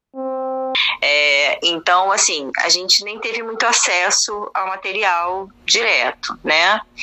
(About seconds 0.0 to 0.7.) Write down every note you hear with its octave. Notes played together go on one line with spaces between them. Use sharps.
C4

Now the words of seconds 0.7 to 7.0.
É, então, assim, a gente nem teve muito acesso ao material direto, né?